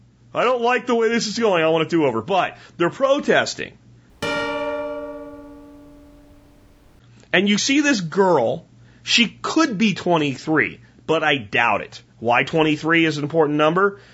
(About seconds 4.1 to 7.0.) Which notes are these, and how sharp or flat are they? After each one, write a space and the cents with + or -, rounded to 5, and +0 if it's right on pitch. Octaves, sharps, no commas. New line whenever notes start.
D4 -35 A#4 +0 D5 +15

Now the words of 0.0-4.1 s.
I don't like the way this is going. I want a do-over. But they're protesting.